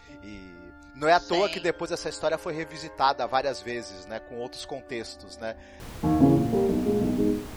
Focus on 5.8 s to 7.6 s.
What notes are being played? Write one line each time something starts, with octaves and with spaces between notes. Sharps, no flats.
D#2
C#3 E3 A#3 C#4
A#2
G3 A#3
B1
A#2 G#3
B1
B2 G#3 D#4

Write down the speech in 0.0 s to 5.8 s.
E não é à Sim. toa que depois essa história foi revisitada várias vezes, né, com outros contextos, né,